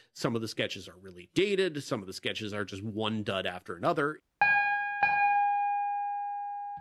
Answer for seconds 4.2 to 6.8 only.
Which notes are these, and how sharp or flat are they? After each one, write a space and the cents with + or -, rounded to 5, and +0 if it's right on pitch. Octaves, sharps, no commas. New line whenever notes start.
G#5 -30
G#5 -35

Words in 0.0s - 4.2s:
Some of the sketches are really dated. Some of the sketches are just one dud after another.